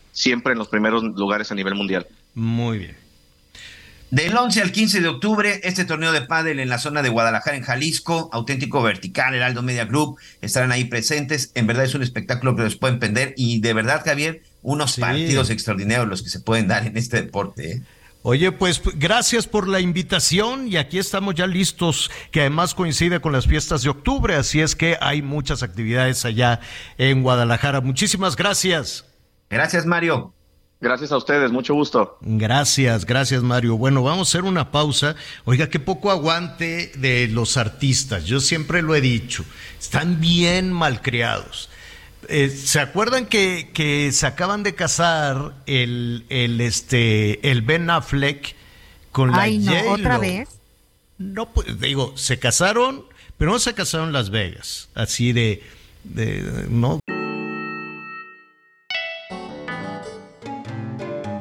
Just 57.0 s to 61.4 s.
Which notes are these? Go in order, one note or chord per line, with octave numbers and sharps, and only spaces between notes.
D#3 F#3 A3 E6 A#6 E7
E5 F#5
F#3 A3 C4
D2
A1 B3 C4
G2 E3
A4 D5
A#3 C#4
A2 C3
D3 G3 F4
G#2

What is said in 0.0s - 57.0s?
siempre en los primeros lugares a nivel mundial. Muy bien. Del 11 al 15 de octubre, este torneo de pádel en la zona de Guadalajara, en Jalisco, auténtico vertical, Heraldo Media Group, estarán ahí presentes. En verdad es un espectáculo que los pueden perder y de verdad, Javier, unos partidos extraordinarios los que se pueden dar en este deporte. ¿eh? Oye, pues gracias por la invitación y aquí estamos ya listos, que además coincide con las fiestas de octubre, así es que hay muchas actividades allá en Guadalajara. Muchísimas gracias. Gracias, Mario. Gracias a ustedes, mucho gusto. Gracias, gracias Mario. Bueno, vamos a hacer una pausa. Oiga, qué poco aguante de los artistas. Yo siempre lo he dicho, están bien malcriados. Eh, ¿Se acuerdan que, que, se acaban de casar el, el, este, el Ben Affleck con la Ay, no, ¿otra vez? No, pues digo, se casaron, pero no se casaron en Las Vegas. Así de, de ¿no?